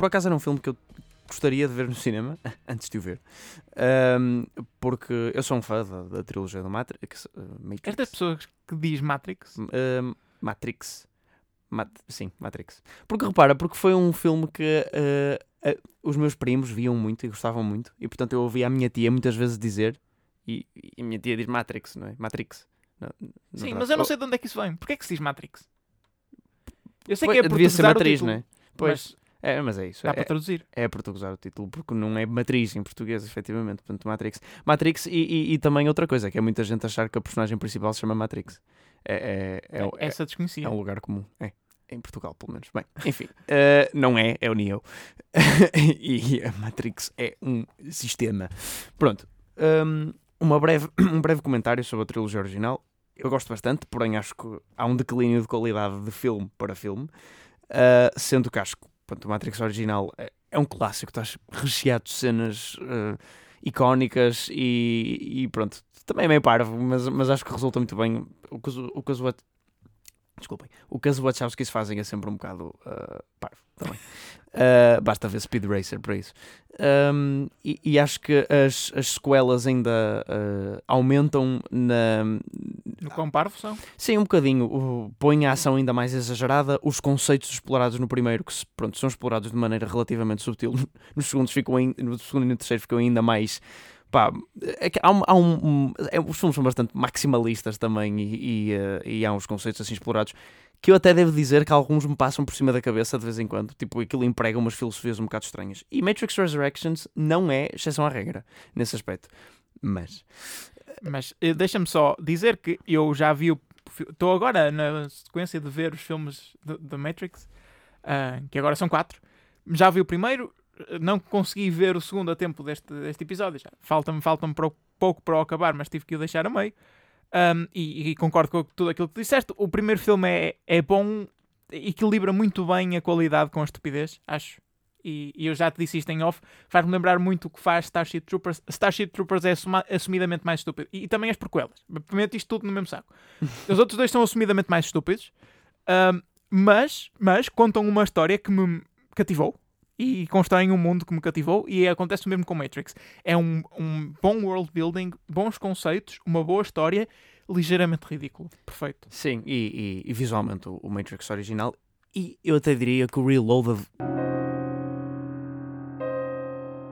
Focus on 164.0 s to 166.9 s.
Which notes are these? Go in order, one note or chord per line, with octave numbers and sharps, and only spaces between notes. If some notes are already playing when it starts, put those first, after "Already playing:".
Already playing: F2 C3 F#3 C#4 D#4 F4 F#4
C5 D#5
C5 D#5